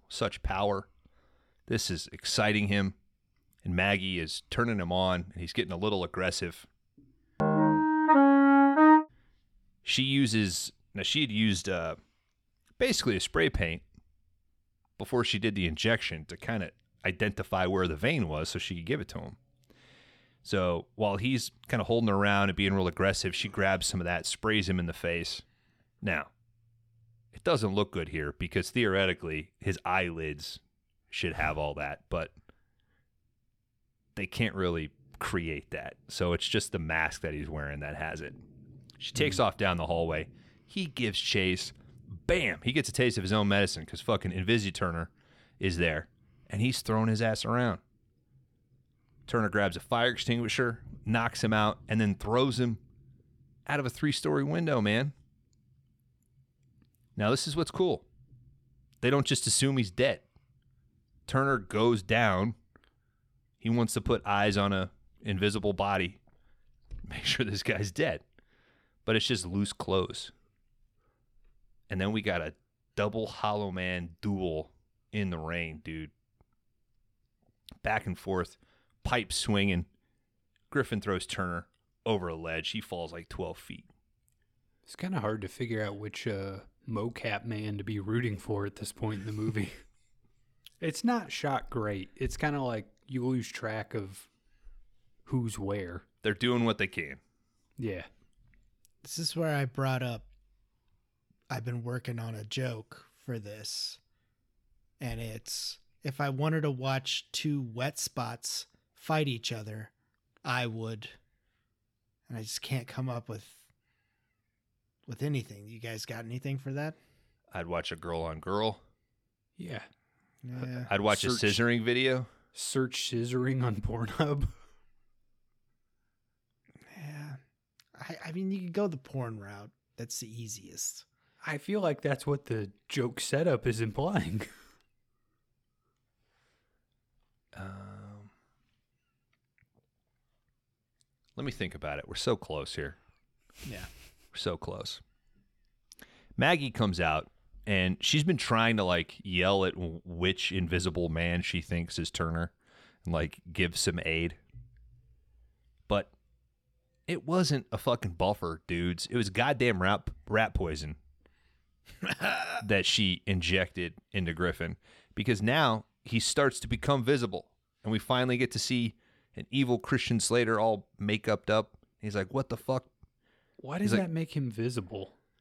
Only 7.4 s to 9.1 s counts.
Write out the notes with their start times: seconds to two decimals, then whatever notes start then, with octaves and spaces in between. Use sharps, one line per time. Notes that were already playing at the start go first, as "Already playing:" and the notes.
Already playing: D#2 D#3 G#3
7.53 D#4
8.07 D#4
8.13 C#4
8.76 D#4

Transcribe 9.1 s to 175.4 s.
She uses, now she had used uh, basically a spray paint before she did the injection to kind of identify where the vein was so she could give it to him. So while he's kind of holding her around and being real aggressive, she grabs some of that, sprays him in the face. Now, it doesn't look good here because theoretically his eyelids should have all that, but they can't really create that. So it's just the mask that he's wearing that has it. She takes off down the hallway. He gives chase. Bam! He gets a taste of his own medicine because fucking Invisi Turner is there, and he's throwing his ass around. Turner grabs a fire extinguisher, knocks him out, and then throws him out of a three-story window. Man. Now this is what's cool. They don't just assume he's dead. Turner goes down. He wants to put eyes on a invisible body. Make sure this guy's dead. But it's just loose clothes. And then we got a double Hollow Man duel in the rain, dude. Back and forth, pipe swinging. Griffin throws Turner over a ledge. He falls like 12 feet. It's kind of hard to figure out which uh, mocap man to be rooting for at this point in the movie. it's not shot great. It's kind of like you lose track of who's where. They're doing what they can. Yeah. This is where I brought up I've been working on a joke for this, and it's if I wanted to watch two wet spots fight each other, I would, and I just can't come up with with anything. You guys got anything for that? I'd watch a girl on girl. Yeah. Yeah. I'd watch Search- a scissoring video. Search scissoring on Pornhub. Yeah. I, I mean, you could go the porn route. That's the easiest. I feel like that's what the joke setup is implying. Um, let me think about it. We're so close here. Yeah. We're so close. Maggie comes out and she's been trying to like yell at which invisible man she thinks is Turner and like give some aid. But it wasn't a fucking buffer, dudes. It was goddamn rat, rat poison that she injected into Griffin because now he starts to become visible and we finally get to see an evil Christian Slater all make upped up. He's like, "What the fuck? Why does like- that make him visible?